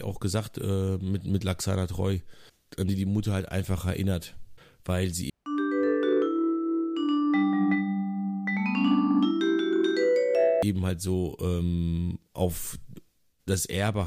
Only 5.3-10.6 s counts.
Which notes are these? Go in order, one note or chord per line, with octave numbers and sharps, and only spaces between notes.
D4
G4
B4
A4
F#4
E4
D4
D4
G3
F#3
G3
G3
A3
B3
C#4
D4
E4
G4
F#4
F#4
G4
B4
C#5
E5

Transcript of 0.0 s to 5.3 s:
auch gesagt, äh, mit, mit Laxana Treu, an die die Mutter halt einfach erinnert, weil sie